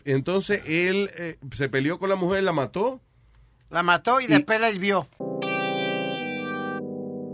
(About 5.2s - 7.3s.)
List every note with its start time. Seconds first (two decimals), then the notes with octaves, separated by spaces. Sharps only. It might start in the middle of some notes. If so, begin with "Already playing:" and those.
Already playing: C#3 E3 G3 C4
5.42 G4
6.16 G#2 D#3 G3 B3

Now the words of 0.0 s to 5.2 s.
Entonces, él eh, se peleó con la mujer, la mató. La mató y, después la hirvió.